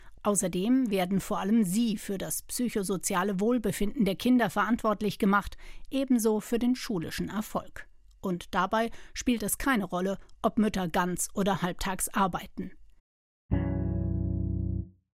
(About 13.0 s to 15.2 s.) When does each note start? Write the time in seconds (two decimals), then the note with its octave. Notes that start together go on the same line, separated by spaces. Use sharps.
13.51 B1 F#2 E3 C#4